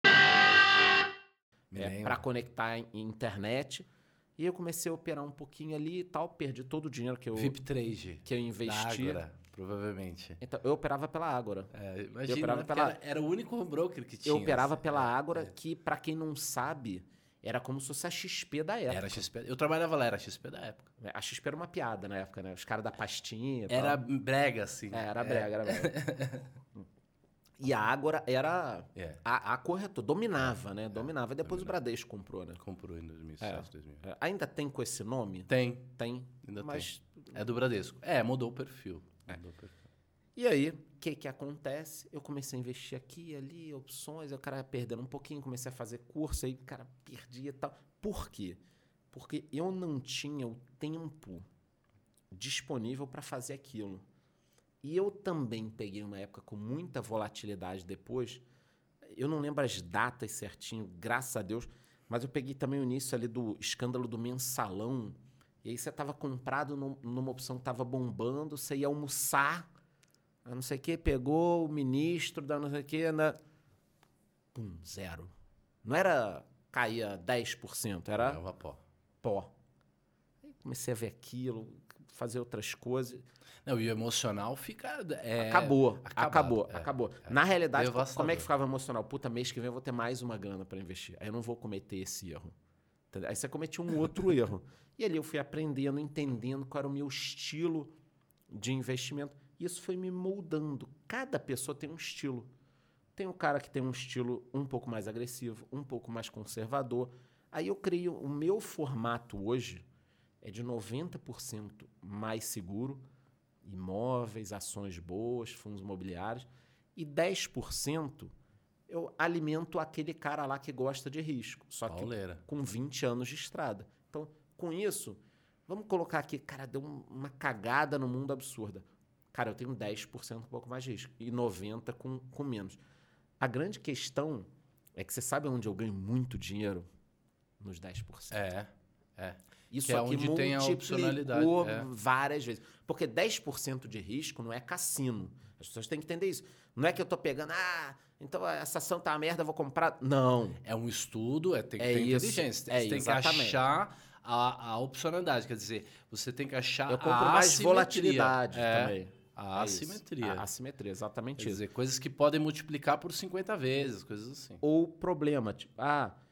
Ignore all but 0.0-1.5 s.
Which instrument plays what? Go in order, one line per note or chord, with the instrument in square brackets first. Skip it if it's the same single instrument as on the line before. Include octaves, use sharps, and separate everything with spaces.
[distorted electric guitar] G4 F#5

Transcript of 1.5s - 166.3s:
é, para conectar em, internet. E eu comecei a operar um pouquinho ali e tal, perdi todo o dinheiro que eu, VIP Trade. que eu investi. Da Ágora. Provavelmente. Então, eu operava pela Ágora. É, Eu imagina, operava né? Porque pela- era, era o único broker que tinha. Eu operava assim. pela Ágora, que, pra quem não sabe, era como se fosse a XP da época. Era XP. Eu trabalhava lá, era XP da época. A XP era uma piada na época, né? Os caras da pastinha e tal. Era brega, assim. É, era brega, era brega. e a Ágora era É. a, a corretora, dominava, né? Dominava. E depois o Bradesco comprou, né? Comprou em 2007, 2000. É, Ainda tem com esse nome? Tem, Tem. ainda mas tem. É do Bradesco. É, mudou o perfil. Perfil. E aí, o que que acontece? Eu comecei a investir aqui, ali, opções, o cara ia perdendo um pouquinho, comecei a fazer curso, aí o cara perdia e tal. Por quê? Porque eu não tinha o tempo disponível para fazer aquilo. E eu também peguei uma época com muita volatilidade depois. Eu não lembro as datas certinho, graças a Deus, mas eu peguei também o início ali do escândalo do mensalão. E aí você estava comprado num- numa opção que estava bombando, você ia almoçar, a não sei o que, pegou o ministro da não sei o que, na... pum, zero. Não era caía 10%, era Leva pó. pó. Aí comecei a ver aquilo, fazer outras coisas. Não, e o emocional fica. é, acabou, acabado, acabou, é, acabou. é. Na realidade, Devastador. como é que ficava emocional? Puta, mês que vem eu vou ter mais uma grana para investir. Aí eu não vou cometer esse erro. Aí você cometia um outro erro. E ali eu fui aprendendo, entendendo qual era o meu estilo de investimento. E isso foi me moldando. Cada pessoa tem um estilo. Tem o cara que tem um estilo um pouco mais agressivo, um pouco mais conservador. Aí eu creio, o meu formato hoje é de 90% mais seguro, imóveis, ações boas, fundos imobiliários, e 10% eu alimento aquele cara lá que gosta de risco, só que Pauleira. com 20 anos de estrada. Então, com isso, vamos colocar aqui, cara, deu um- uma cagada no mundo absurda. Cara, eu tenho 10% um pouco mais de risco e 90% com, com menos. A grande questão é que você sabe onde eu ganho muito dinheiro? Nos 10%. É, é. Isso que é aqui onde tem a opcionalidade. é. várias vezes. Porque 10% de risco não é cassino. As pessoas têm que entender isso. Não é que eu tô pegando, ah, então essa ação tá uma merda, vou comprar. Não. É um estudo, é, tem que É ter isso, inteligência. é você tem exatamente. que achar a, a opcionalidade. Quer dizer, você tem que achar Eu compro a mais assimetria. volatilidade É, também. A É assimetria. A assimetria, exatamente Quer isso. dizer, coisas que podem multiplicar por 50 vezes, coisas assim. Ou problema, tipo, ah,